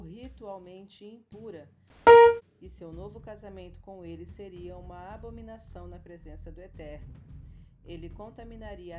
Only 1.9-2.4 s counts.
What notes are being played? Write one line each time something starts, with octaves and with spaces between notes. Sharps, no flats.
A#4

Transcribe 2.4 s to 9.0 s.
e seu novo casamento com ele seria uma abominação na presença do Eterno. Ele contaminaria